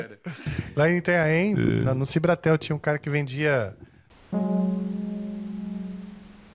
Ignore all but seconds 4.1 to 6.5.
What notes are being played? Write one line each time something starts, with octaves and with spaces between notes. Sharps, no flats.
F#3 G#3